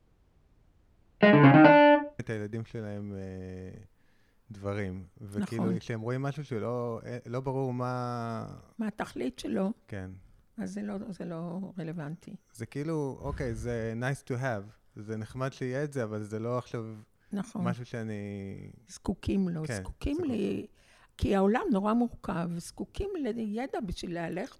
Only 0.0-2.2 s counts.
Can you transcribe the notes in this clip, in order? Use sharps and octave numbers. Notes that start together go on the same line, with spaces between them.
G#3
D3
C#3
D#3
D4